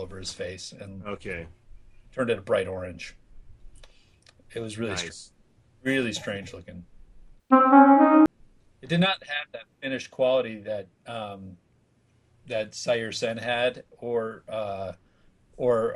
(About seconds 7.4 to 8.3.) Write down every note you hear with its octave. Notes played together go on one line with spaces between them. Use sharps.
C4
C#4
D#4